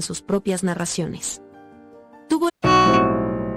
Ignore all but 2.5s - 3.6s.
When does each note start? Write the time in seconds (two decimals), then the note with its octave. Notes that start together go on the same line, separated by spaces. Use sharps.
2.64 B1 F#4
2.86 A2 G3 C4 E4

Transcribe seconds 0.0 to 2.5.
sus propias narraciones. Tuvo